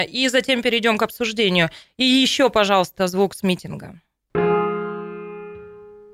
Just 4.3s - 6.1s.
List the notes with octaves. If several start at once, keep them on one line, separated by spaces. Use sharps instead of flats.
F3 G#3 F4 G#4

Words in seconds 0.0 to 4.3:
и затем перейдем к обсуждению. И еще, пожалуйста, звук с митинга.